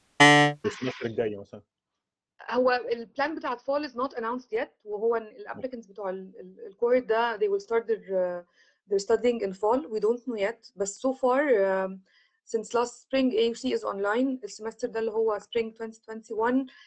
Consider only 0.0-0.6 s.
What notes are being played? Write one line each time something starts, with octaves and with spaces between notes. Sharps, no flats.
D3